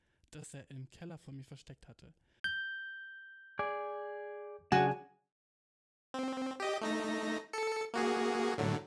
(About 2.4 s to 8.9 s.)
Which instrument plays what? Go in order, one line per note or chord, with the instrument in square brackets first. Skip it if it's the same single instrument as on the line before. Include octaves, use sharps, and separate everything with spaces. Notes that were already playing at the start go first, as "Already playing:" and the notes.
[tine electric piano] G6
[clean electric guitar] G#4 D5
[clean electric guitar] C#3 D4 [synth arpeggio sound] F#3 G#4 [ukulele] F#4 [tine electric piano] G#5
[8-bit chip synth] C4
G4 D#5
A3 D#4 A#6
A4 C#7
A#3 F#4 G#4
A2 D3 F#3